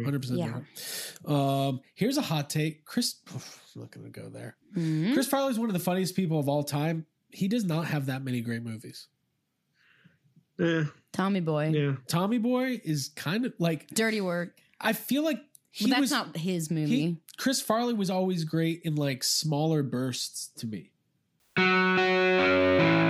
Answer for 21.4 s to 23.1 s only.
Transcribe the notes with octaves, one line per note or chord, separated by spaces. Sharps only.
F#3
F#4
C#4
E3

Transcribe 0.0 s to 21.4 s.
Hundred percent Yeah. different. Um, here's a hot take. Chris, I'm not going to go there. Mm-hmm. Chris Farley is one of the funniest people of all time. He does not have that many great movies. Eh, Tommy Boy. yeah. Tommy Boy is kind of like Dirty Work. I feel like he But that's was not his movie. he, Chris Farley was always great in like smaller bursts to me.